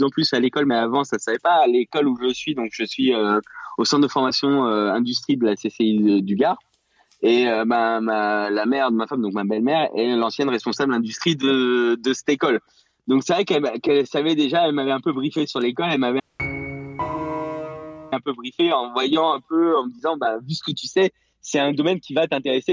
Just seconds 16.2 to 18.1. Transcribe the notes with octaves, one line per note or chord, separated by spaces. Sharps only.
C#3 C#7
D#3 B5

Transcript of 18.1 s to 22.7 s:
un peu briefé en voyant un peu, en me disant, bah, vu ce que tu sais, c'est un domaine qui va t'intéresser.